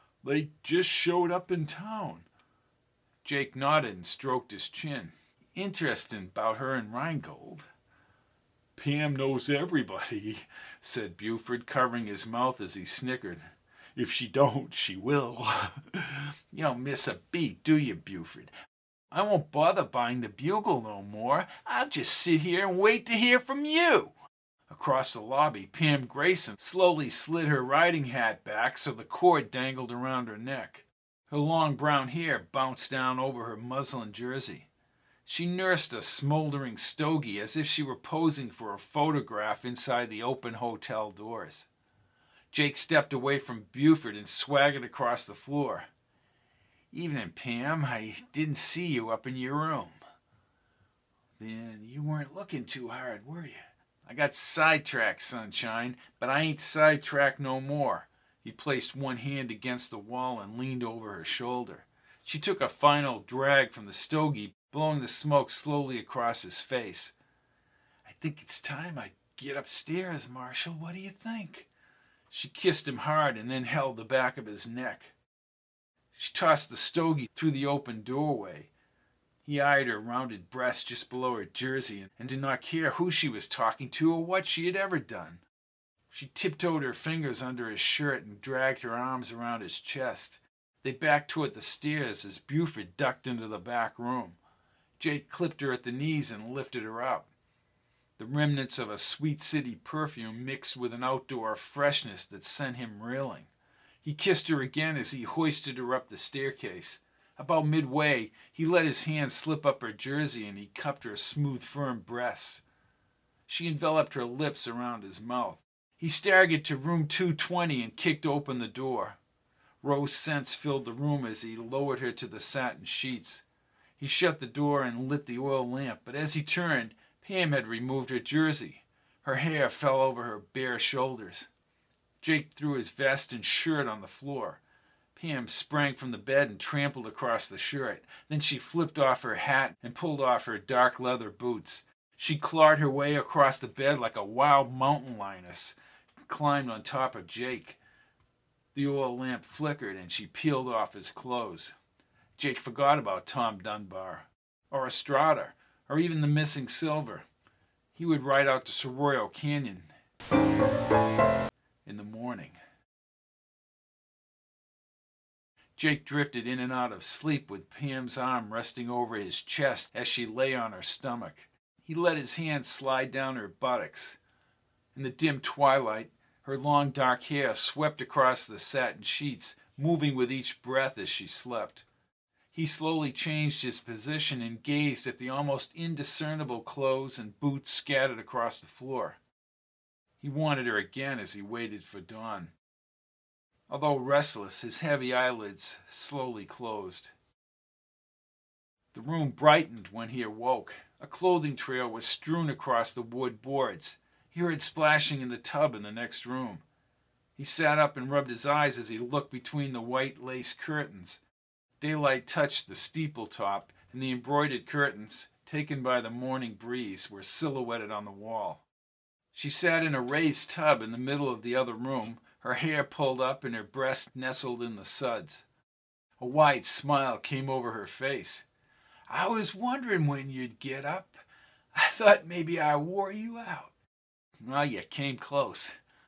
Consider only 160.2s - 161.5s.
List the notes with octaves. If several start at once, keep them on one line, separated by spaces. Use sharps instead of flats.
D#2 G#2 C#4 C5 D6
A#1 C5 C#5
D5
A2 A4 C5 D5 G#5
F1 C5 C#5 E5 F5 C6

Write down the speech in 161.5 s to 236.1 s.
in the morning. Jake drifted in and out of sleep with Pam's arm resting over his chest as she lay on her stomach. He let his hand slide down her buttocks. In the dim twilight, her long dark hair swept across the satin sheets, moving with each breath as she slept. He slowly changed his position and gazed at the almost indiscernible clothes and boots scattered across the floor. He wanted her again as he waited for dawn. Although restless, his heavy eyelids slowly closed. The room brightened when he awoke. A clothing trail was strewn across the wood boards. He heard splashing in the tub in the next room. He sat up and rubbed his eyes as he looked between the white lace curtains. Daylight touched the steeple top, and the embroidered curtains, taken by the morning breeze, were silhouetted on the wall. She sat in a raised tub in the middle of the other room, her hair pulled up and her breast nestled in the suds. A wide smile came over her face. I was wondering when you'd get up. I thought maybe I wore you out. Well, you came close.